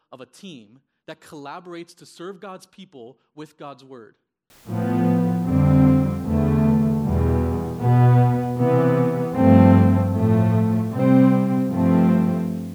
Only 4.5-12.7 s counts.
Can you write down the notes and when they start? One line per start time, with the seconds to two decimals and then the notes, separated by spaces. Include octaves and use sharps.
4.67 A2 F3 B3
5.45 F2 D3 G3 C4
6.23 E2 D3 A3
7.00 E2 B2 G3
7.78 B2 B3
8.57 C3 E3 B3
9.34 G2 F3 A3 C4
10.13 A2 F3 A3
10.91 C3 G3 C4
11.69 G2 F3 A3 C4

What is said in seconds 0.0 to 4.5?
of a team that collaborates to serve God's people with God's word.